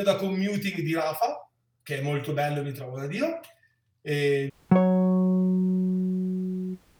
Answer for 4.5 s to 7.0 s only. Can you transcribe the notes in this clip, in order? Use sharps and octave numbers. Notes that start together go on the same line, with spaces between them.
F#3 C#5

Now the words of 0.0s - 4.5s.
da commuting di Rafa, che è molto bello, mi trovo da Dio e